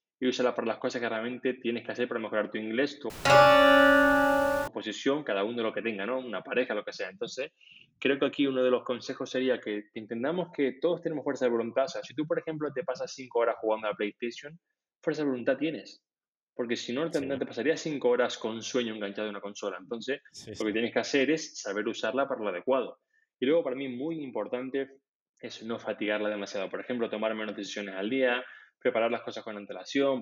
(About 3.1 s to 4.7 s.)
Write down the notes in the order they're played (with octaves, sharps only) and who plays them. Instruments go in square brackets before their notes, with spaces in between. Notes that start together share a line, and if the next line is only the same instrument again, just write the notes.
[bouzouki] C#4 D4